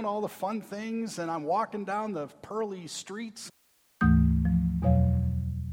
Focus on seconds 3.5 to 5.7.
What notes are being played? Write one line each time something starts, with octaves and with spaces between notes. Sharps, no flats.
D2 G#2 E3 A3 D#6 G6
F3
E2 B2 F#3 C#5 F5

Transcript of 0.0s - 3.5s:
all the fun things, and I'm walking down the pearly streets